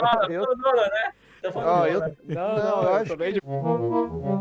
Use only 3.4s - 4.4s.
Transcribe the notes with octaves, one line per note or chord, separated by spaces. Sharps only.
C#3
E3 A#3
A#2
A#3 E4
E2
C#3 G3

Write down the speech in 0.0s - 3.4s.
eu, eu Nolan, né? Oh, eu, não, não, eu, eu tô bem que...